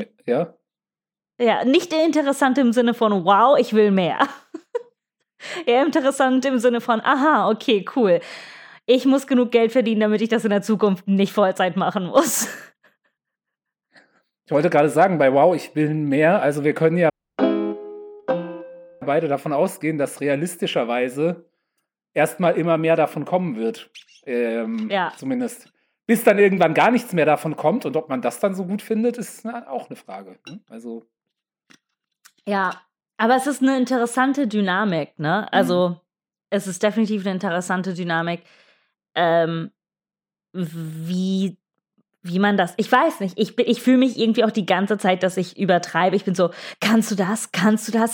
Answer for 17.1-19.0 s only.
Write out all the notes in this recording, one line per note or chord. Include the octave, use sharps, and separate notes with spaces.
G#3 C4 E4 G#4
F3 C4 E4 C5